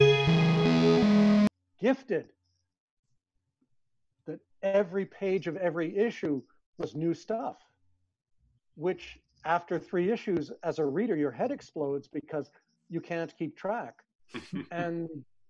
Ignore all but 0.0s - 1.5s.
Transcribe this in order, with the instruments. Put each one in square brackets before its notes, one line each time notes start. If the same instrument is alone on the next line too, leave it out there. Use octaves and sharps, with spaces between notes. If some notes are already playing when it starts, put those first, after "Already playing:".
Already playing: [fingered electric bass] C#3 [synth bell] G#4
[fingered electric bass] E3
B3
G#3